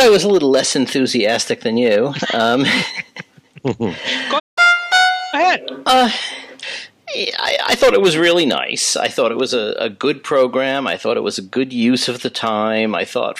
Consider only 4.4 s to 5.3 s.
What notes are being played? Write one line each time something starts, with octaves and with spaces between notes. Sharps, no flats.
F5
F#5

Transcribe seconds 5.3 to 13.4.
ahead. uh, I, I thought it was really nice. I thought it was a, a good program. I thought it was a good use of the time. I thought